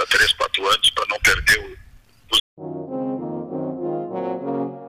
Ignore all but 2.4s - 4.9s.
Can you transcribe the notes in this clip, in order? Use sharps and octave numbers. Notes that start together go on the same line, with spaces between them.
F#2 D#3 F#3 C#4 F4
C#3 G#3 C4
F2 D#3 A#3 F4
F#2 D#3 F#3 C4
D#3 G#3 C4 F4
A#2 F#3 C4
C#3 F#3 A#3 C#4